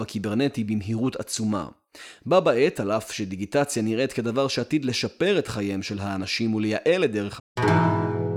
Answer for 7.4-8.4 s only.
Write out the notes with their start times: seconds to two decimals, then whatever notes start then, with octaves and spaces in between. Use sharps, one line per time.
7.57 B2
7.62 G#2
7.68 E3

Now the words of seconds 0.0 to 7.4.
הקיברנטי במהירות עצומה. בה בעת, על אף שדיגיטציה נראית כדבר שעתיד לשפר את חייהם של האנשים ולייעל את דרך